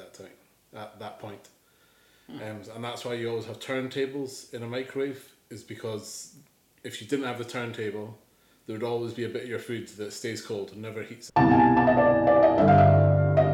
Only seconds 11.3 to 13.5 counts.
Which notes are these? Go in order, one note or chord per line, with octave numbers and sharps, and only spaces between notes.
C2 B2 A5
G#5
A5
D#5
D5
D5
D#5
G2 D3 E5
F5
E5
D#5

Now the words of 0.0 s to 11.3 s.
that time, at that point. Um, and that's why you always have turntables in a microwave, is because if you didn't have the turntable, there would always be a bit of your food that stays cold and never heats